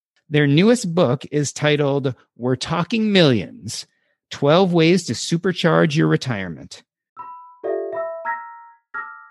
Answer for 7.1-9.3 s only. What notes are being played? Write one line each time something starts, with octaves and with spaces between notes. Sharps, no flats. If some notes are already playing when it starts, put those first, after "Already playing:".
B5 E6
F4 G4 A4 D5 E5 F5
E5 B5 E6
A#5 E6 F6 G#6 A#6 B6
A5 D6 E6 F6 G#6 A#6